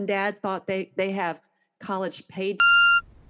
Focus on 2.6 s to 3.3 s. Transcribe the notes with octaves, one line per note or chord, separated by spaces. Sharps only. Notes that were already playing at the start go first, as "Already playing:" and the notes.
Already playing: F6